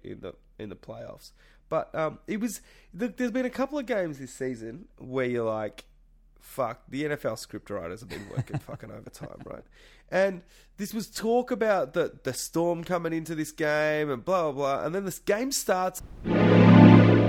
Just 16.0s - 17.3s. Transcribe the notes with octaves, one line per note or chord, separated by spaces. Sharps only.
A2 F3 G#3 B3 D4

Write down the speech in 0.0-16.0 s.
in the in the playoffs. But um, it was. There's been a couple of games this season where you're like, "Fuck, the NFL script writers have been working fucking overtime, right?" And this was talk about the the storm coming into this game and blah blah blah, and then this game starts